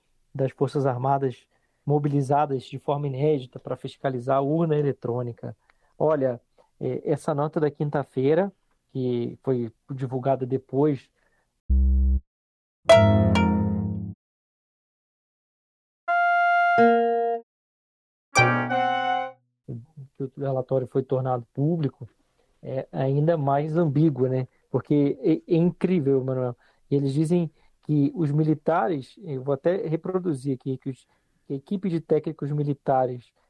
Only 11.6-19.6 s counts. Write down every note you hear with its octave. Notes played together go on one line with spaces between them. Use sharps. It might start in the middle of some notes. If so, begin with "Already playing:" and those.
C2
F2 G#2 A#4 E5
A#4
F5
A#3
D2 G#2 B2 C#4 G5 D6
C4 F#5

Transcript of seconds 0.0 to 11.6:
das Forças Armadas mobilizadas de forma inédita para fiscalizar a urna eletrônica. Olha, é, essa nota da quinta-feira, que foi divulgada depois